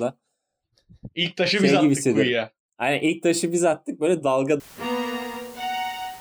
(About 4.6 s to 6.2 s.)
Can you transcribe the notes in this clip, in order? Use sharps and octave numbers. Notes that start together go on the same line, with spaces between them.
A#3 B3 A#5
F#5 A#5